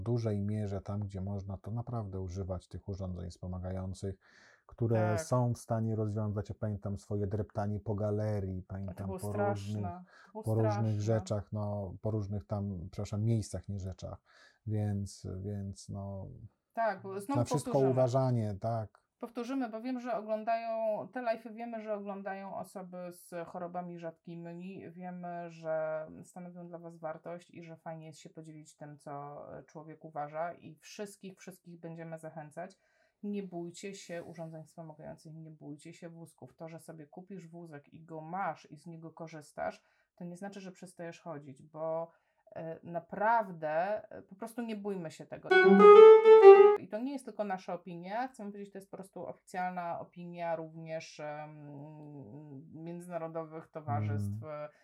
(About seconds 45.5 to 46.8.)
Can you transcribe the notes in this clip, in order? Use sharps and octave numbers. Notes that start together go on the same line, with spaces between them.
F#4
G3
G#4
A4
A4
G4
G#4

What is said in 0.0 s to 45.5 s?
dużej mierze tam, gdzie można, to naprawdę używać tych urządzeń wspomagających, które tak. są w stanie rozwiązać, ja pamiętam swoje dreptanie po galerii, pamiętam po, różnych, po różnych rzeczach, no, po różnych tam, przepraszam, miejscach, nie rzeczach, więc, więc no, tak, na wszystko powtórzymy. uważanie, tak. Powtórzymy, bo wiem, że oglądają, te live wiemy, że oglądają osoby z chorobami rzadkimi, wiemy, że stanowią dla Was wartość i że fajnie jest się podzielić tym, co człowiek uważa i wszystkich, wszystkich będziemy zachęcać nie bójcie się urządzeń wspomagających, nie bójcie się wózków. To, że sobie kupisz wózek i go masz i z niego korzystasz, to nie znaczy, że przestajesz chodzić, bo naprawdę e, po prostu nie bójmy się tego.